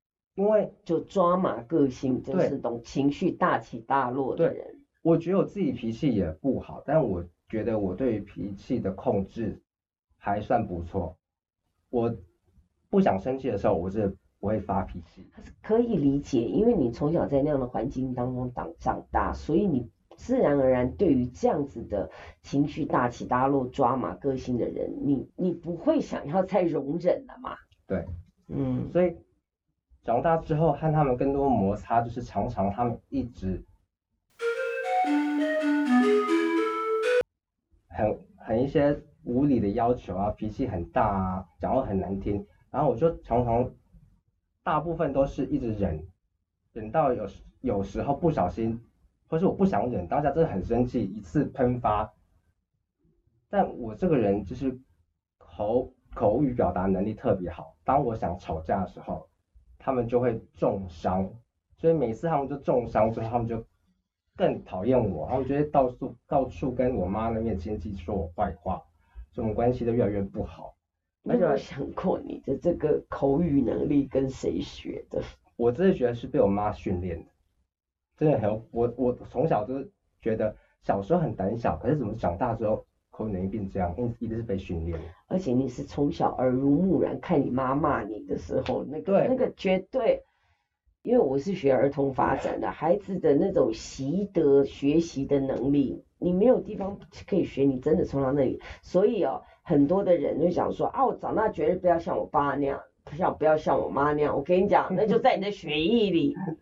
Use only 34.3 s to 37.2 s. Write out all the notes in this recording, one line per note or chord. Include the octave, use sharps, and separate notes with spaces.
A#4
C5
F#5
D4
D#5
D4
B3
G#4
E4
A4
B4